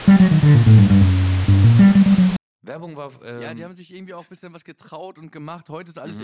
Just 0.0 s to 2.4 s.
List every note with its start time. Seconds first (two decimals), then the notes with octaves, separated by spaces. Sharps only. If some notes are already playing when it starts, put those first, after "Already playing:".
0.08 G3
0.20 F#3
0.31 D#3
0.43 D3
0.54 A#2
0.66 A2
0.78 G2
0.90 G2
1.01 F#2
1.48 G2
1.64 A#2
1.79 G3
1.95 G3
2.06 G3
2.18 F#3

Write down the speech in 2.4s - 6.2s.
Werbung war, ähm, Ja, die haben sich irgendwie auch ein bisschen was getraut und gemacht. Heute ist alles Mhm.